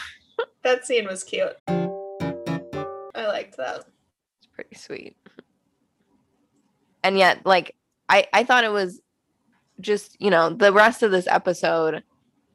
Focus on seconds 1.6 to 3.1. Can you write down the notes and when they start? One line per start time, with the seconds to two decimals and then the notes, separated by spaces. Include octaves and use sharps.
1.67 D3 F3 G4 D5 G5
2.20 C#3 E3 F4 A#4 D5
2.46 C#3 E3
2.73 D3 G4 C#5 G5 D6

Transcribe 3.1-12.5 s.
I liked that. It's pretty sweet. And yet, like, I I thought it was just you know the rest of this episode